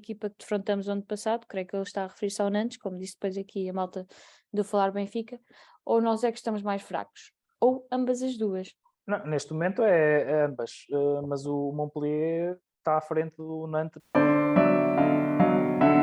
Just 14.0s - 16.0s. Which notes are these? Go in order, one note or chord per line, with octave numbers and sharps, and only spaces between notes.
D3 C5 D5
F#3 D5 E5
D3 D#5 F5
F#3 D#5 F5
D3 E5 F#5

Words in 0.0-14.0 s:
equipa que defrontamos ano passado, creio que ele está a referir-se ao Nantes, como disse depois aqui a malta do Falar Benfica, ou nós é que estamos mais fracos? Ou ambas as duas? Não, neste momento é, é ambas, uh, mas o Montpellier está à frente do Nantes